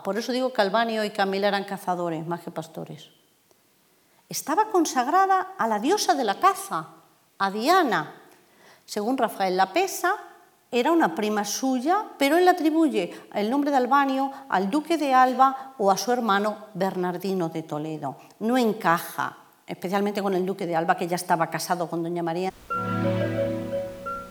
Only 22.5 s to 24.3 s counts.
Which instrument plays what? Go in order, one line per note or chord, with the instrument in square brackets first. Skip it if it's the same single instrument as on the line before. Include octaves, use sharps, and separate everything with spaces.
[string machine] A2 F#3 B3 E4 [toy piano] B4
[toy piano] B4
C#5
D5
C#5
C#5
B4